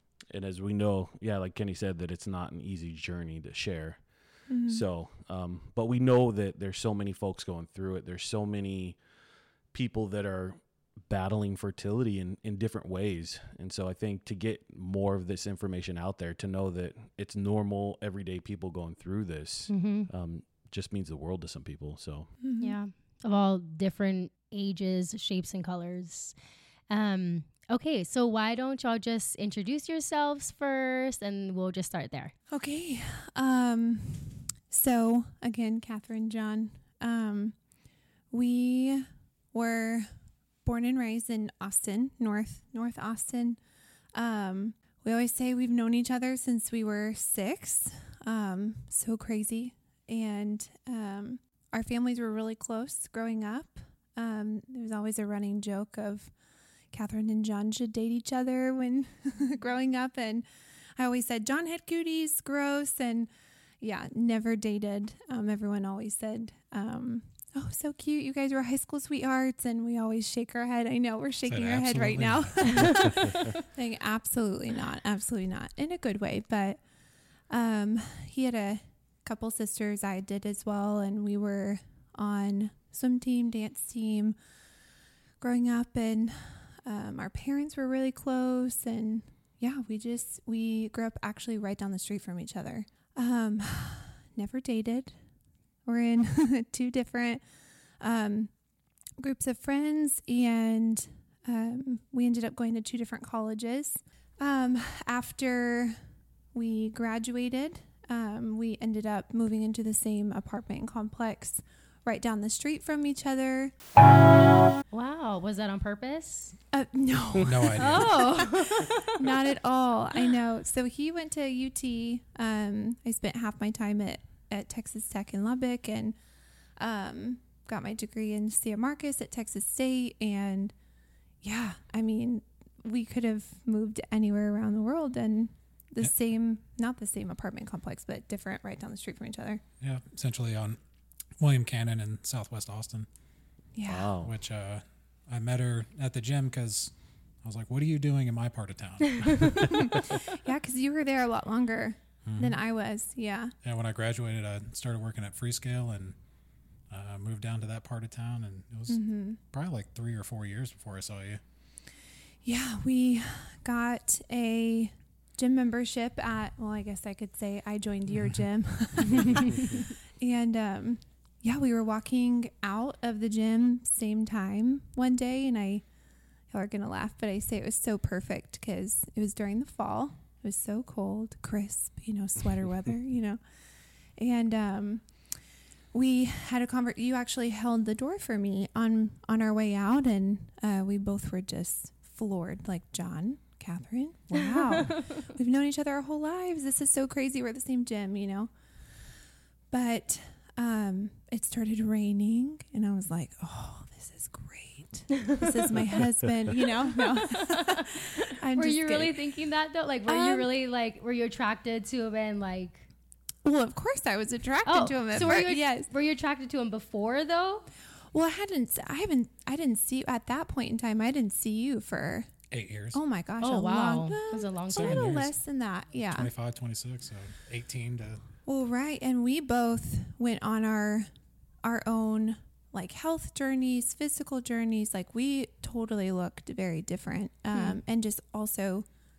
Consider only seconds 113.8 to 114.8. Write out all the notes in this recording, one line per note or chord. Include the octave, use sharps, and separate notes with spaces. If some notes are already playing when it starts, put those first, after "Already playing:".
A2 C#3 F#3 C#4 E4 G#5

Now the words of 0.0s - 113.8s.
and as we know yeah like kenny said that it's not an easy journey to share Mm-hmm. so um, but we know that there's so many folks going through it there's so many people that are battling fertility in, in different ways and so i think to get more of this information out there to know that it's normal everyday people going through this Mhm. um, just means the world to some people so Mm-hmm. Yeah. Of all different ages, shapes, and colors. Um, okay, so why don't y'all just introduce yourselves first and we'll just start there. Okay. Um, so again, Catherine, Jon, um, we were born and raised in Austin, North North Austin. Um, we always say we've known each other since we were six. Um, so crazy, and um, our families were really close growing up. Um, there was always a running joke of Catherine and Jon should date each other when growing up, and I always said Jon had cooties, gross, and yeah, never dated. Um, everyone always said, um, "Oh, so cute! You guys were high school sweethearts," and we always shake our head. I know we're shaking our head right now. Saying absolutely not, absolutely not, in a good way. But um, he had a couple sisters. I did as well, and we were on swim team, dance team, growing up, and um, our parents were really close, and yeah, we just we grew up actually right down the street from each other. Um, never dated. We're in two different um, groups of friends, and um, we ended up going to two different colleges. Um, after we graduated, um, we ended up moving into the same apartment complex right down the street from each other.